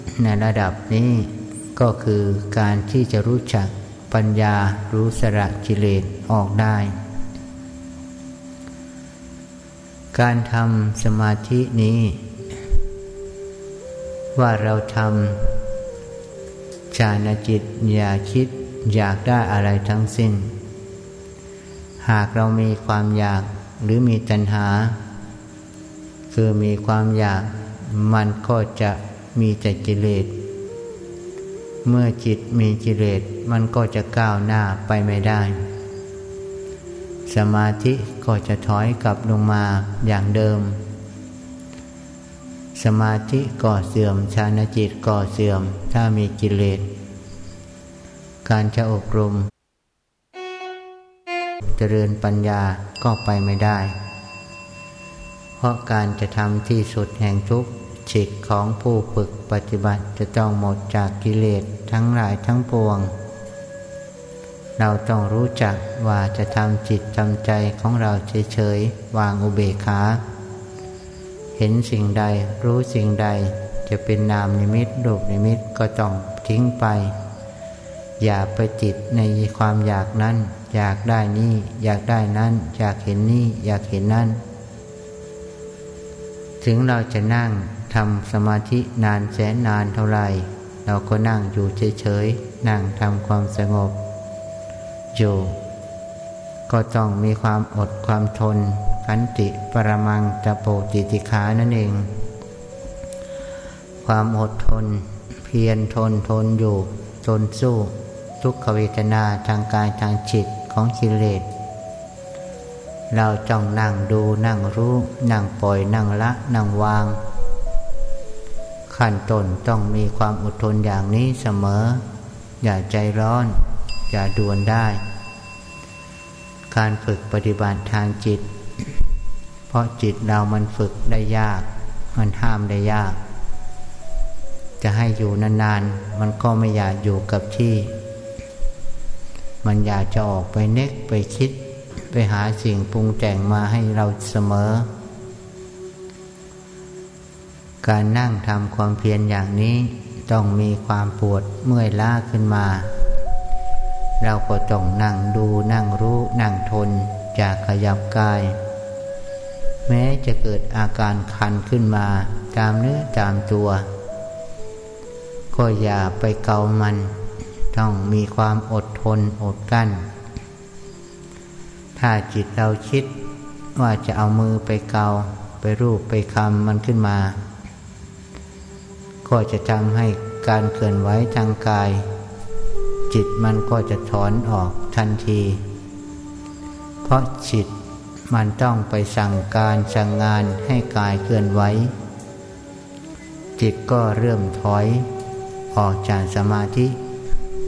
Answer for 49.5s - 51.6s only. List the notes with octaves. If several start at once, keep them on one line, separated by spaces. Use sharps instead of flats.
F#4
F4